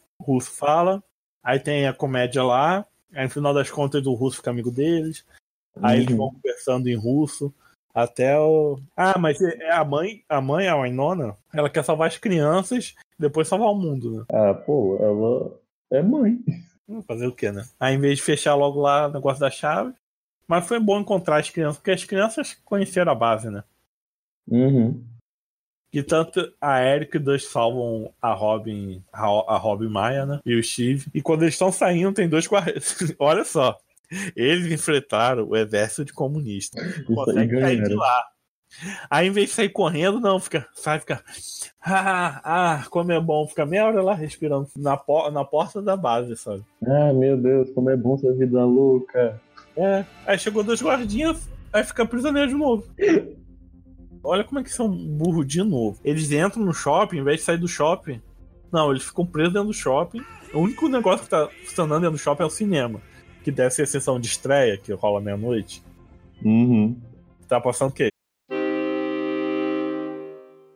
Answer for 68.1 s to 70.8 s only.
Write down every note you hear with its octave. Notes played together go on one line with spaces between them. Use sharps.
D#3 C4 G4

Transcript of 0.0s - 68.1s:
russo fala. Aí tem a comédia lá. Aí no final das contas o russo fica amigo deles. Aí eles Uhum. vão conversando em russo. Até o. Ah, mas é é a mãe, a mãe, a Winona, ela quer salvar as crianças depois salvar o mundo, né? Ah, pô, ela é mãe. Hum, Fazer o quê, né? Aí em vez de fechar logo lá o negócio da chave. Mas foi bom encontrar as crianças, porque as crianças conheceram a base, né? Uhum. E tanto a Eric e o Dust salvam a Robin, a, a Robin Maia, né? E o Steve. E quando eles estão saindo, tem dois guardas. Olha só. Eles enfrentaram o exército de comunistas. Consegue sair de ganharam. lá. Aí, em vez de sair correndo, não, fica, sai, fica. Ah, ah, como é bom, fica meia hora lá respirando na, por, na porta da base, sabe? Ah, meu Deus, como é bom ser vida louca. É. Aí chegou dois guardinhas, aí fica prisioneiro de novo. Olha como é que são burro de novo. Eles entram no shopping, em vez de sair do shopping. Não, eles ficam presos dentro do shopping. O único negócio que tá funcionando dentro do shopping é o cinema. Que ser a sessão de estreia, que rola meia-noite. Uhum. Tá passando o quê?